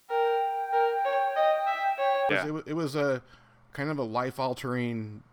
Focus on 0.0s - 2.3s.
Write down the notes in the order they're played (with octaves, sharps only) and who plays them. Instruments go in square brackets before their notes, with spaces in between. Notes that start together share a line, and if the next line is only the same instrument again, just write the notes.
[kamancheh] A#4 [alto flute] G5
[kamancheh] A#4
C#5
D#5
E5
C#5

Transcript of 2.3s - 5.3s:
Yeah. it, was it was a kind of a life altering